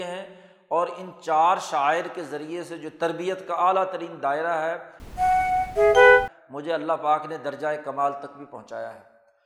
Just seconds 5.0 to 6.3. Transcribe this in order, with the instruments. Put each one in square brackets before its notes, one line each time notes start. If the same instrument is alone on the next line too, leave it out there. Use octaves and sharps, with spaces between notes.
[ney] F#5
[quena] G#4 [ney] E5
[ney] G#4 [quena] B4 [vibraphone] G5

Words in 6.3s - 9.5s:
مجھے اللہ پاک نے درجۂ کمال تک بھی پہنچایا ہے۔